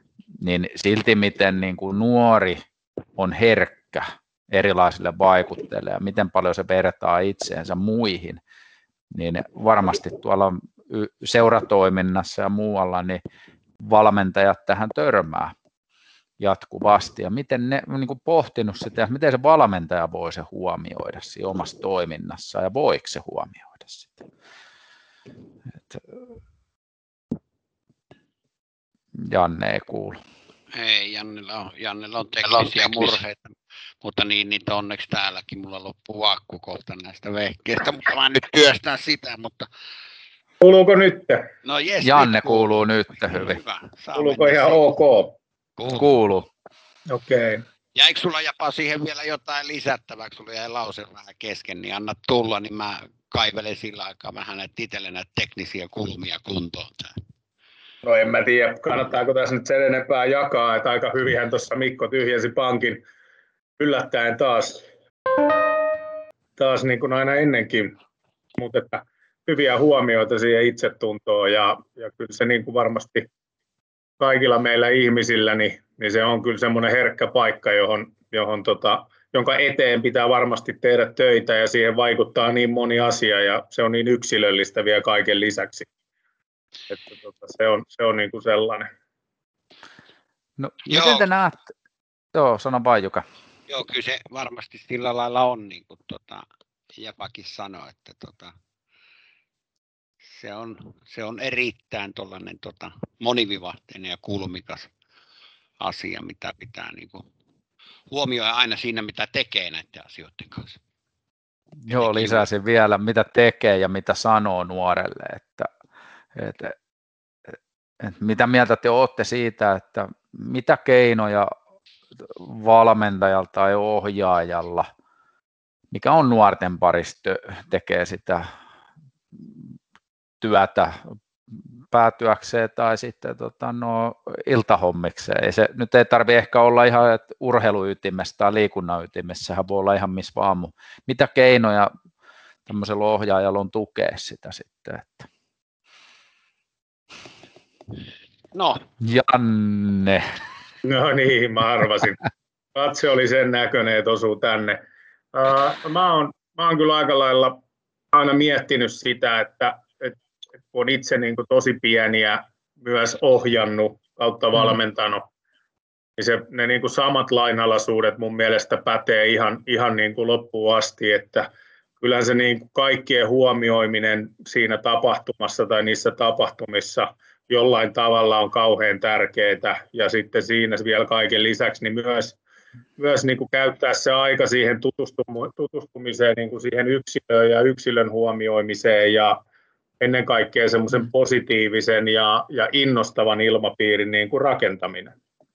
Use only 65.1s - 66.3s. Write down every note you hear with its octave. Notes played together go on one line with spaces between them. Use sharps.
C5
D4
D#5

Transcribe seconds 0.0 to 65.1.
niin silti miten niin kuin nuori on herkkä erilaisille vaikutteille ja miten paljon se vertaa itseensä muihin, niin varmasti tuolla seuratoiminnassa ja muualla niin valmentajat tähän törmää jatkuvasti ja miten ne on niin pohtinut sitä, että miten se valmentaja voi se huomioida siinä omassa toiminnassa ja voiko se huomioida sitä. Et, Janne ei kuulu. Ei, Jannella on, Jannella on teknisiä murheita, mutta niin, niin onneksi täälläkin mulla loppuu akku kohta näistä vehkeistä, mutta mä nyt työstän sitä, mutta Kuuluuko nyt? No yes, Janne nyt kuuluu, kuuluu nyt hyvin. Hyvä. Kuuluuko ihan ok? Kuuluu. kuuluu. Okei. Okay. Jäikö sulla jopa siihen vielä jotain lisättäväksi, sulla jäi lause vähän kesken, niin anna tulla, niin mä kaivelen sillä aikaa vähän näitä itselle näitä teknisiä kulmia kuntoon. No en mä tiedä, kannattaako tässä nyt sen enempää jakaa, että aika hyvinhän tuossa Mikko tyhjensi pankin yllättäen taas,